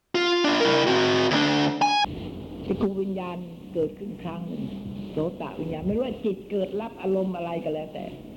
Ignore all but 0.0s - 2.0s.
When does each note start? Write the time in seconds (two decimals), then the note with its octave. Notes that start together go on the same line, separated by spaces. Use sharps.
0.15 F4
0.44 D4 F4
0.60 E4 A#4
0.87 C4 F#4
1.31 D2 D4
1.82 G#5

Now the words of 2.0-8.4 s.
ไอ้ครูวิญญาณเกิดขึ้นครั้งหนึ่งโสตวิญญาณไม่รู้ว่าจิตเกิดรับอารมณ์อะไรก็แล้ว แต่